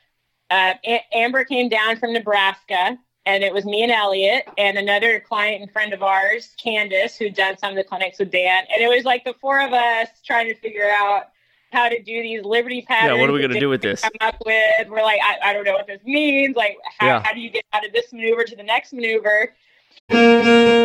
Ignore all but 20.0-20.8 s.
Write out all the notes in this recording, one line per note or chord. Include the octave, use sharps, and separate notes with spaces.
A#3 A#4
A#3 A#4